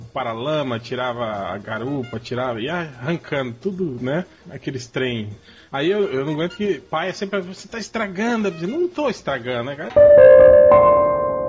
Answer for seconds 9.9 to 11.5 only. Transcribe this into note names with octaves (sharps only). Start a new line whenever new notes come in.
D5
C5
D5
C6